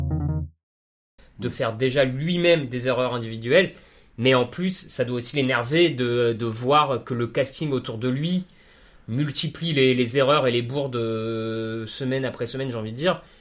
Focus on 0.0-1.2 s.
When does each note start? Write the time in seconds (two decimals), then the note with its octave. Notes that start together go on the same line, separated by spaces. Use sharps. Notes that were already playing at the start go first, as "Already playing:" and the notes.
Already playing: E2 C#3
0.11 D#3
0.20 D3
0.28 D#3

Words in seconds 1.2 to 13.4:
de faire déjà lui-même des erreurs individuelles. Mais en plus, ça doit aussi l'énerver de, de voir que le casting autour de lui multiplie les, les erreurs et les bourdes euh, semaine après semaine, j'ai envie de dire.